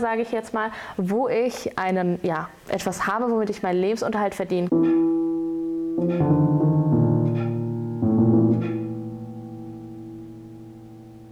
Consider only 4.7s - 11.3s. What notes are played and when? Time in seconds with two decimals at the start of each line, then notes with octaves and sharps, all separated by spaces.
4.72 E3
5.98 F3
6.20 D3
6.29 D#3
6.60 D#3
6.92 A#2
8.02 A2
8.18 A#2
8.33 E3
8.49 E3